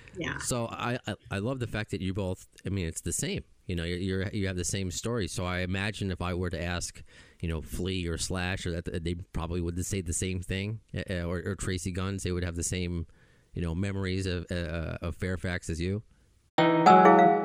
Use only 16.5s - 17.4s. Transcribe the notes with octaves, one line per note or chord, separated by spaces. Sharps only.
E3 D#4 G5
F#3 G#3 F#5 G#5 E6
E4 G#4 F5
F5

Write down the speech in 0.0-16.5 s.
Yeah. So I, I I love the fact that you both. I mean, it's the same. You know, you're, you're you have the same story. So I imagine if I were to ask, you know, Flea or Slash, or that they probably would say the same thing, uh, or, or Tracii Guns, they would have the same, you know, memories of uh, of Fairfax as you.